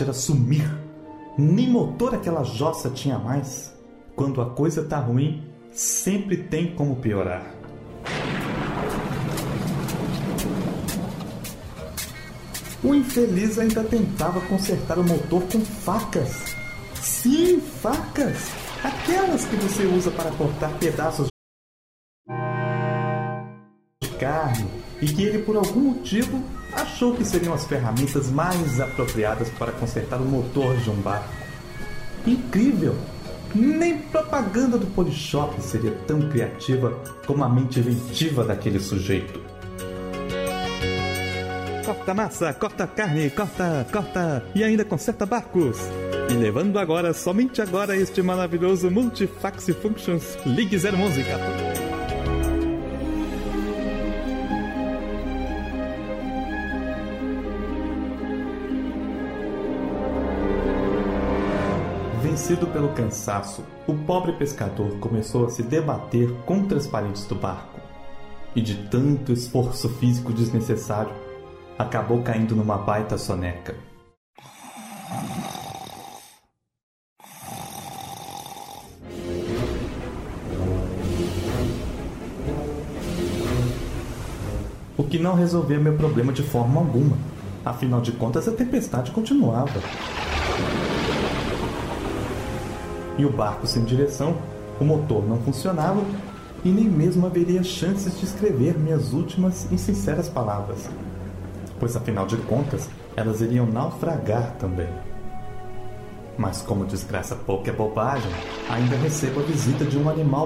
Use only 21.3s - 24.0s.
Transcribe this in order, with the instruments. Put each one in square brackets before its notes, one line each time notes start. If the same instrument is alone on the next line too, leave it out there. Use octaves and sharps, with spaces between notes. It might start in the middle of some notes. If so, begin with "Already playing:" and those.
[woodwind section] B2 D#3 G#3 D#4 F4 G5